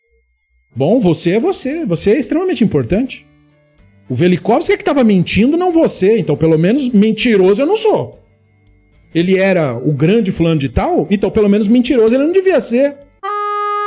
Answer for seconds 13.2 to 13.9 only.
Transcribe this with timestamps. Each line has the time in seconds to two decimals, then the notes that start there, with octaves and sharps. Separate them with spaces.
13.24 G4
13.29 G#4